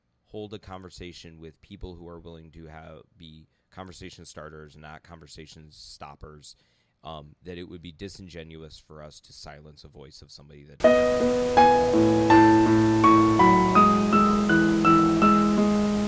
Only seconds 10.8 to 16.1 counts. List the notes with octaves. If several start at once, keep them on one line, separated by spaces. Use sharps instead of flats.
B3 D#5
B3
B3 G#5
A2
A2 A5
A2
A2 C#6
F#3 B5
G#3 D#6
G#3 E6
E3 F#6
E3 E6
G#3 E6
G#3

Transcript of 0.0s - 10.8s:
hold a conversation with people who are willing to have be conversation starters, and not conversation stoppers. Um, that it would be disingenuous for us to silence a voice of somebody that